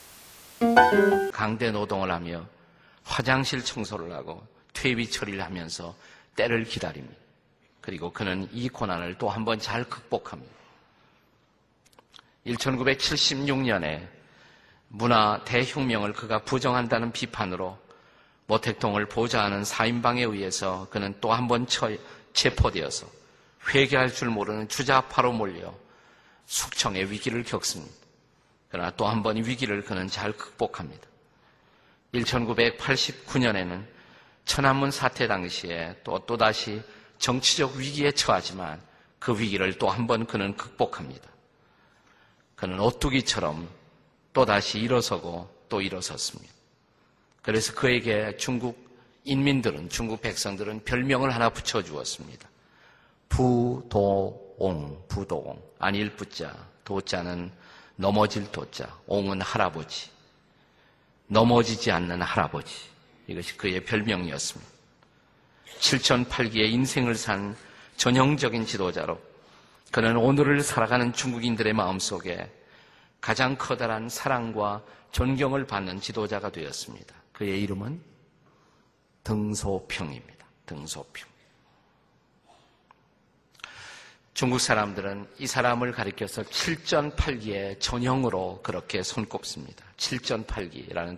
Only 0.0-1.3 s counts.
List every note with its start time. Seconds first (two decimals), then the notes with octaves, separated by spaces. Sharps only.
0.61 A#3
0.76 B4 F#5 A5 F#6 G6
0.92 G3 G#3
1.12 G4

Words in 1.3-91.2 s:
강대 노동을 하며 화장실 청소를 하고 퇴비 처리를 하면서 때를 기다립니다. 그리고 그는 이 고난을 또한번잘 극복합니다. 1976년에 문화 대혁명을 그가 부정한다는 비판으로 모택동을 보좌하는 사인방에 의해서 그는 또한번 체포되어서 회개할 줄 모르는 주자파로 몰려 숙청의 위기를 겪습니다. 그러나 또한번 위기를 그는 잘 극복합니다. 1989년에는 천안문 사태 당시에 또 또다시 정치적 위기에 처하지만 그 위기를 또한번 그는 극복합니다. 그는 오뚜기처럼 또다시 일어서고 또 일어섰습니다. 그래서 그에게 중국 인민들은, 중국 백성들은 별명을 하나 붙여 주었습니다. 부도옹, 부도옹. 아닐 부자, 도자는 넘어질 도자, 옹은 할아버지. 넘어지지 않는 할아버지. 이것이 그의 별명이었습니다. 7,008기의 인생을 산 전형적인 지도자로 그는 오늘을 살아가는 중국인들의 마음속에 가장 커다란 사랑과 존경을 받는 지도자가 되었습니다. 그의 이름은 등소평입니다. 등소평. 중국 사람들은 이 사람을 가리켜서 칠전팔기의 전형으로 그렇게 손꼽습니다. 칠전팔기라는